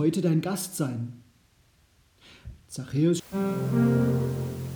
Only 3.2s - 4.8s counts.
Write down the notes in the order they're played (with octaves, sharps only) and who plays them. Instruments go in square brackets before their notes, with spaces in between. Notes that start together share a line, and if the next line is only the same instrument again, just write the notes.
[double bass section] F1 F2 C3 G3
A#3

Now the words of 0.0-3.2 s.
heute dein Gast sein. Zachäus